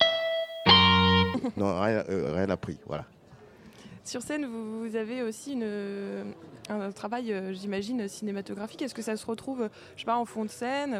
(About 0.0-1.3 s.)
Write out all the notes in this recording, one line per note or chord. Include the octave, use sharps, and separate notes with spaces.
E5
F#2 G#4 A#4 C6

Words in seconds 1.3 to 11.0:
non, rien, euh, rien appris, voilà. Sur scène, vous, vous avez aussi une, un travail, euh, j'imagine, cinématographique. Est-ce que ça se retrouve, je sais pas, en fond de scène?